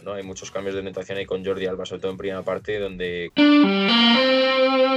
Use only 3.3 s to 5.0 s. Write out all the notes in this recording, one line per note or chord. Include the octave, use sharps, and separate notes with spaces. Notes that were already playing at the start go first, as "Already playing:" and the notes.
D4
G3
A#3
C4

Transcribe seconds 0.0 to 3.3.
¿no? Hay muchos cambios de orientación ahí con Jordi Alba, sobre todo en primera parte, donde